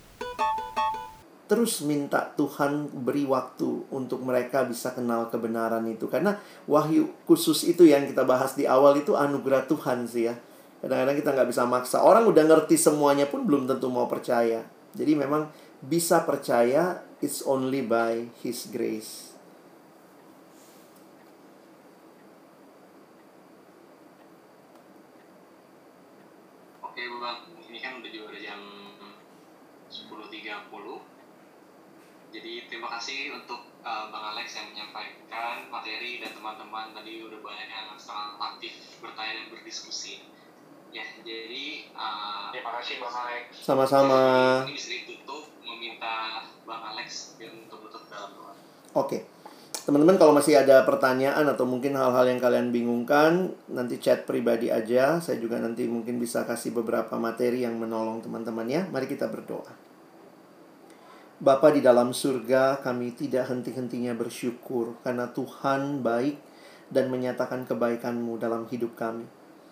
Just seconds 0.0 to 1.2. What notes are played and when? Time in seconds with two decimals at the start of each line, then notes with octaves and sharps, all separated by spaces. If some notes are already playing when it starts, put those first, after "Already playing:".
0.21 B4
0.39 D#5 A5 C#6
0.58 B4
0.76 D#5 A5 C#6
0.94 B4